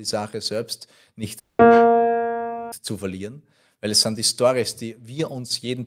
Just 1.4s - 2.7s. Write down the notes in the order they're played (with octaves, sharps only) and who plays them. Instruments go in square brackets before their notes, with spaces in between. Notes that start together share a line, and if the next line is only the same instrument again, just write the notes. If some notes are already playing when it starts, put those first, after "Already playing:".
[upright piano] A#3